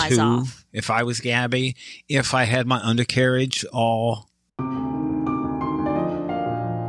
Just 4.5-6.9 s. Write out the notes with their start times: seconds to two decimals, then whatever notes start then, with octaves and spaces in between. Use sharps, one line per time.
4.59 C3 D6
4.76 D2
4.93 D#3
5.09 D2
5.27 C3 D6
5.44 D2
5.60 D#3 C6
5.78 D2
5.86 D5
5.95 F3 D#5
6.12 D4
6.29 A#3 F5
6.46 A#2
6.63 F3